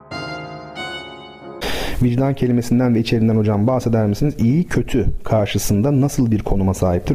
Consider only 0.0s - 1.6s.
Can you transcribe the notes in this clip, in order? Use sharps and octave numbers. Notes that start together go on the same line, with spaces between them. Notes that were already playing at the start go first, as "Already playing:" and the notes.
Already playing: D2 C3 G#3
D2 C3 D#3 G#3 C4 F5
D2 C#3 F3 G#3 F#5
C#3 F3 G#3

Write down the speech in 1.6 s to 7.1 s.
Vicdan kelimesinden ve içeriğinden hocam bahseder misiniz? İyi kötü karşısında nasıl bir konuma sahiptir?